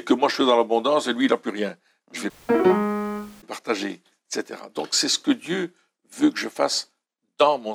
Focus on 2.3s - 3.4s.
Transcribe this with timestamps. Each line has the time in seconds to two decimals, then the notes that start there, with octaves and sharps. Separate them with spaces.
2.49 A#3
2.54 E4
2.59 F#4
2.64 F#3
2.70 G#3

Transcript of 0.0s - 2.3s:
que moi je suis dans l'abondance et lui il n'a plus rien. Je vais